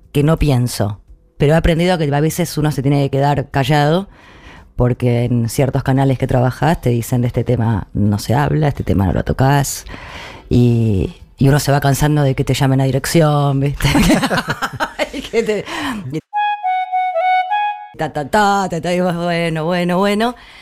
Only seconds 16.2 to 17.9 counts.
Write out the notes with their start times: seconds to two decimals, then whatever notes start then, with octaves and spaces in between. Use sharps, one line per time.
16.34 G#5
16.63 F#5
16.92 F#5
17.14 E5
17.21 F#5
17.50 G#5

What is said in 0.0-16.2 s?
que no pienso. Pero he aprendido que a veces uno se tiene que quedar callado porque en ciertos canales que trabajas te dicen de este tema no se habla, este tema no lo tocas. Y, y uno se va cansando de que te llamen a dirección, ¿viste? y,